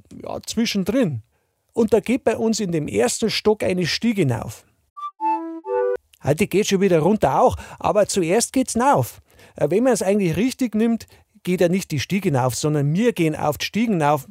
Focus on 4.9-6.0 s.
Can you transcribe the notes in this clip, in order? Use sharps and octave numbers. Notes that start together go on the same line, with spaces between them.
D6
E4 A5
G4 B4 A5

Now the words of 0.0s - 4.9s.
ja, zwischendrin. Und da geht bei uns in dem ersten Stock eine Stiege hinauf.